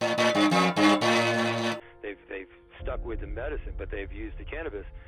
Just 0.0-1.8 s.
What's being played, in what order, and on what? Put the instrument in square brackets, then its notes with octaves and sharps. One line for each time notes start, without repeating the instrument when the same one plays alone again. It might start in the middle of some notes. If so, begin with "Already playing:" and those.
[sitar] A2
A2
G2
F2
G2
A2